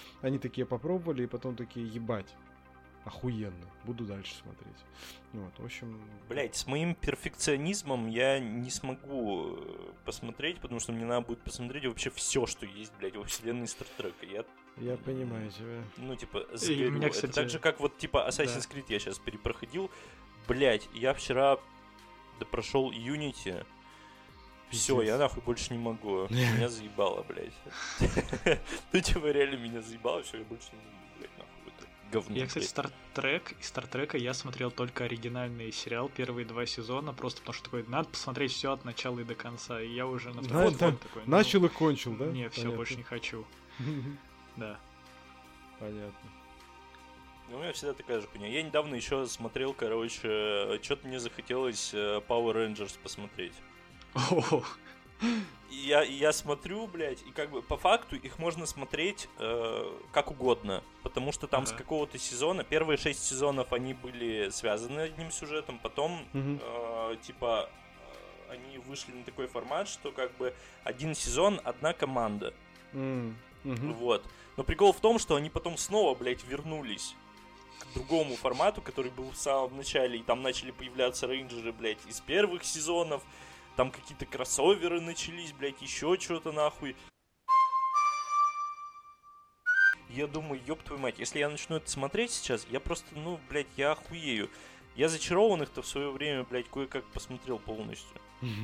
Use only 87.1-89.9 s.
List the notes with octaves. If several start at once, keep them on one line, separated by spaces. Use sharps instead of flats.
C6
D6
F#6
G6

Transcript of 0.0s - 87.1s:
Они такие попробовали, и потом такие, ебать, охуенно, буду дальше смотреть. Вот, в общем... Блять, с моим перфекционизмом я не смогу э, посмотреть, потому что мне надо будет посмотреть вообще все, что есть, блядь, во вселенной Стартрека. Я я понимаю тебя. Ну, типа, сгорю. Меня, кстати... Это так же, как вот, типа, Assassin's да. Creed я сейчас перепроходил. Блять, я вчера прошел Unity. Все, я нахуй больше не могу. Меня заебало, блядь. Ну, типа, реально меня заебало, все, я больше не могу, блядь, нахуй. Это говно. Я, кстати, Стартрек, из Стартрека я смотрел только оригинальный сериал, первые два сезона, просто потому что такой, надо посмотреть все от начала и до конца. И я уже на втором такой. Ну, Начал и кончил, да? Не, все, больше не хочу. Да. Понятно. Ну, у меня всегда такая же хуйня. Я недавно еще смотрел, короче, что-то мне захотелось э, Power Rangers посмотреть. Я, я смотрю, блядь, и как бы по факту их можно смотреть э, как угодно. Потому что там ага. с какого-то сезона, первые шесть сезонов они были связаны одним сюжетом, потом угу. э, типа э, они вышли на такой формат, что как бы один сезон, одна команда. Mm. Угу. Вот. Но прикол в том, что они потом снова, блядь, вернулись к другому формату, который был в самом начале, и там начали появляться рейнджеры, блядь, из первых сезонов, там какие-то кроссоверы начались, блядь, еще что-то нахуй.